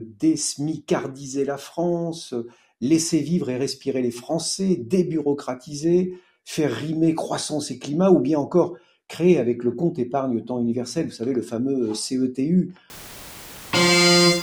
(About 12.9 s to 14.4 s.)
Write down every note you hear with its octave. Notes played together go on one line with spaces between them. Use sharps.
F3 F5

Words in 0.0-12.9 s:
désmicardiser la France, laisser vivre et respirer les Français, débureaucratiser, faire rimer croissance et climat, ou bien encore créer avec le compte épargne temps universel, vous savez, le fameux CETU,